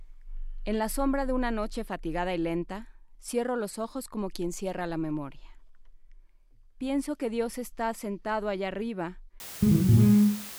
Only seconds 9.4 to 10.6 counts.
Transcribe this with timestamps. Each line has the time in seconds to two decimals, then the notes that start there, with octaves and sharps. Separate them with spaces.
9.62 G#3
9.71 E3
9.80 F#3
9.89 A#2
9.97 G#3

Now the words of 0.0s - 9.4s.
En la sombra de una noche fatigada y lenta, cierro los ojos como quien cierra la memoria. Pienso que Dios está sentado allá arriba,